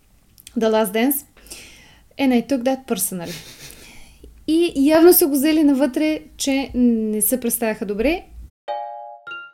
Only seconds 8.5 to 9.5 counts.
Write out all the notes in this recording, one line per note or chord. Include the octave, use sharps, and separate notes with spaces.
D5 F5 G#5
F6 F7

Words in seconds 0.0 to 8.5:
The Last Dance, and I took that personally. И явно са го взели навътре, че не се представяха добре.